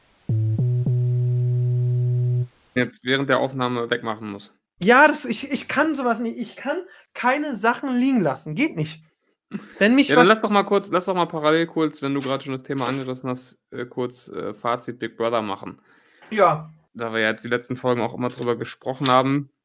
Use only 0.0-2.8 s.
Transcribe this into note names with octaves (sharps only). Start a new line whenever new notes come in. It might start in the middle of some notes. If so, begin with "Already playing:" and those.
A2
B2
B2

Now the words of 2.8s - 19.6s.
jetzt während der Aufnahme wegmachen muss. Ja, das, ich, ich kann sowas nicht. Ich kann keine Sachen liegen lassen. Geht nicht. Wenn mich Ja, dann lass doch mal kurz, lass doch mal parallel kurz, wenn du gerade schon das Thema angerissen hast, äh, kurz äh, Fazit Big Brother machen. Ja. Da wir ja jetzt die letzten Folgen auch immer drüber gesprochen haben.